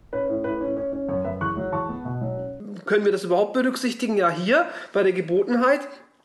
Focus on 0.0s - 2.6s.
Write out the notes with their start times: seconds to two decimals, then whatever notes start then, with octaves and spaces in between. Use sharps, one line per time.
0.13 C#4 B4
0.29 A2
0.44 A2 B4
0.61 C#4
0.77 C#4
0.93 C#4
1.09 F#2 C#5
1.24 F#2 B4 E5
1.41 E2 C#6 F#6
1.57 F#3
1.72 E2 A5 C#6
1.89 B3
2.05 B2
2.21 F#3
2.37 C#4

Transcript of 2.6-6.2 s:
können wir das überhaupt berücksichtigen? Ja, hier bei der Gebotenheit.